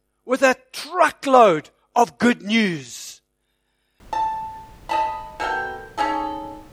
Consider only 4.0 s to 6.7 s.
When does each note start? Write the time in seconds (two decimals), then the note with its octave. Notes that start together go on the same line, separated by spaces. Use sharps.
4.13 A5
4.89 D#5 A5 B5
5.40 B2 A4 A#4 G5
5.98 C#4 D#4 G#4 A4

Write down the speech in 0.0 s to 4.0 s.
with a truckload of good news.